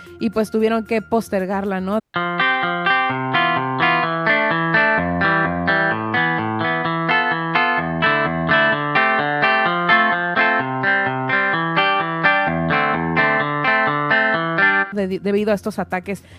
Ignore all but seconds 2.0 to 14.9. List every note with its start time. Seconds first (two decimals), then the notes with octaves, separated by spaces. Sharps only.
2.16 F3
2.40 C4 G4
2.63 F3
2.86 C4 G4
3.10 C3
3.34 E3 B3 F4
3.56 C3
3.80 E3 B3 F4
4.03 E3
4.27 A3 D4
4.51 E3
4.74 A3 D4
4.98 F2
5.21 E3 G3
5.45 F2
5.68 E3 G3
5.91 A2
6.14 E3 B3
6.38 A2
6.61 E3 B3
6.85 E3
7.09 B3 F4 A4
7.31 E3
7.55 B3 F4 A4
7.78 E2
8.02 D3 A3 E4
8.25 E2
8.49 D3 A3 E4
8.72 D3
8.95 A3 C4 G4
9.19 D3
9.42 A3 C4 G4
9.66 F3
9.89 A3 C4 F4 A4
10.12 F3
10.36 A3 C4 F4 A4
10.59 C3
10.83 G3 C4
11.06 C3
11.29 G3 C4
11.53 E3
11.77 G3 D4 G4
12.00 E3
12.24 G3 D4 G4
12.47 E2
12.70 D3 A3 C4
12.94 E2
13.17 D3 A3 C4
13.40 D3
13.64 A3 C4
13.87 D3
14.11 A3 C4
14.34 E3
14.58 G3 D4